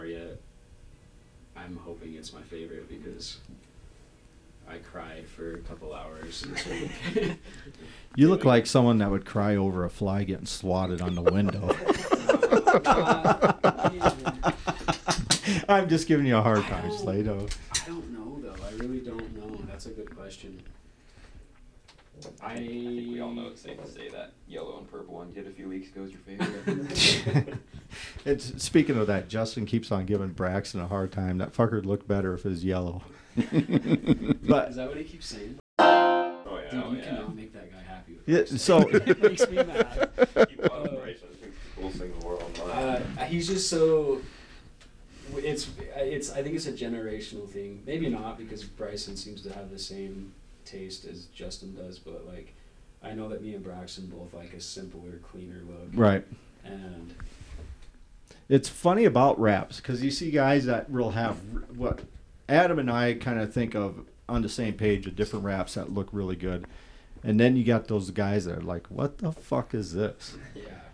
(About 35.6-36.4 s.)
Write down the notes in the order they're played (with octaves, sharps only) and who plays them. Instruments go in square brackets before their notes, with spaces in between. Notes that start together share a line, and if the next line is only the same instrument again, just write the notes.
[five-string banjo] F3 F#3 C4 D#4 F4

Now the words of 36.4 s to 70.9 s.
Oh, yeah. Dude, Oh, you yeah. cannot make that guy happy with Yeah, so- it makes me mad. Keep on Bryson. The coolest thing in the. Uh, he's just so. It's it's. I think it's a generational thing. Maybe not because Bryson seems to have the same taste as Justin does, but like, I know that me and Braxton both like a simpler, cleaner look. right. And it's funny about wraps because you see guys that will have what Adam and I kind of think of on the same page of different wraps that look really good, and then you got those guys that are like, "What the fuck is this?" Yeah.